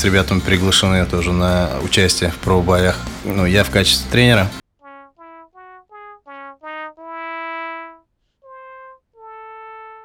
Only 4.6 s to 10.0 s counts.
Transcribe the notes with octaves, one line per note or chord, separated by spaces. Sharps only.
C#4
E4
F#4
G#4
C#4
D#4
E4
C5
A4